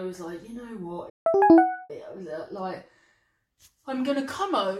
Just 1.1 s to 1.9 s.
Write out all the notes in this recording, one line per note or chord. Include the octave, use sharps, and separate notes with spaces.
E5
G4
G#5
E4
F#5